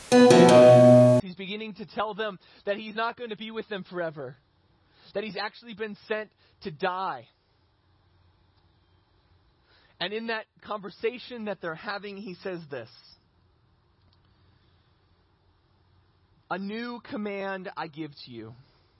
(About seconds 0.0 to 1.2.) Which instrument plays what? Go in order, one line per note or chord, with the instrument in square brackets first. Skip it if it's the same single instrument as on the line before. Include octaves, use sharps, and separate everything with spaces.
[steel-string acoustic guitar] B3
F3 A#3 E4 F#4
B2